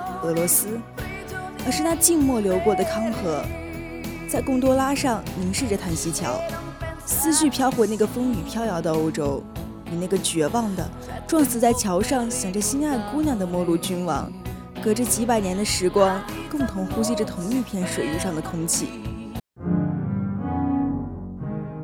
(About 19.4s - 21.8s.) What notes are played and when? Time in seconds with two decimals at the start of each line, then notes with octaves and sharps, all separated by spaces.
19.60 G#1 F2 G#2 D3 F3 G#3
19.95 A#1 G2 G3
20.40 A#1 F2 D#3 B3 C#4
20.77 F#1 E2
21.37 B1 C3 D#3 G#3